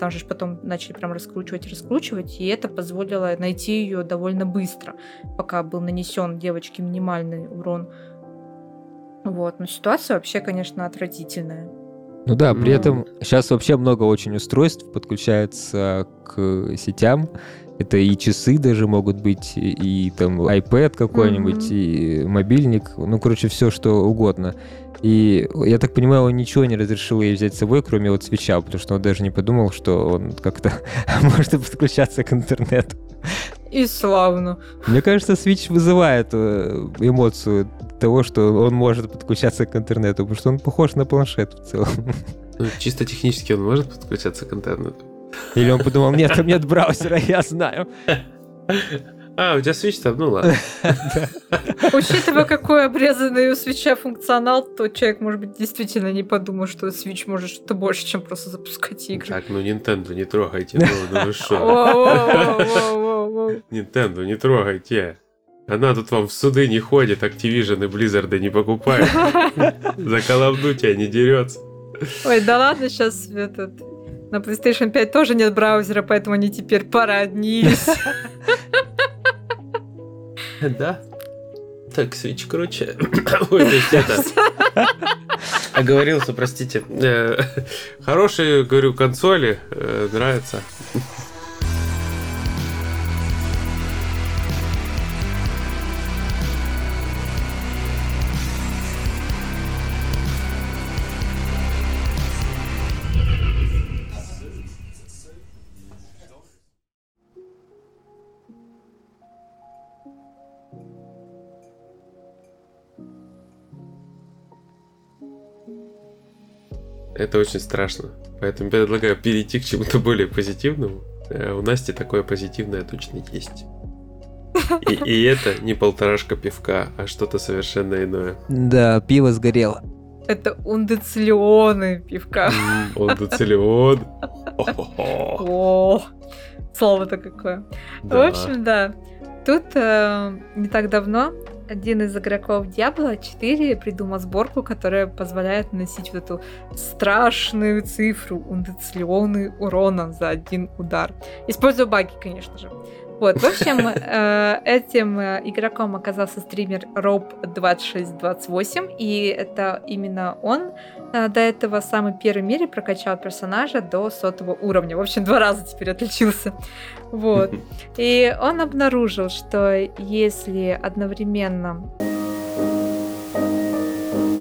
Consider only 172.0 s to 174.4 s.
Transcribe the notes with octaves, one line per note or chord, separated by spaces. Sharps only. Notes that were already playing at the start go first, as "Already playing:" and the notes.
Already playing: G#2 G3 C4 D#4 D#5
G#2 G3 C4 D#4
G#2 G3 C4 D#4 D#5
D5
G#2 G3 C4 D#4 D5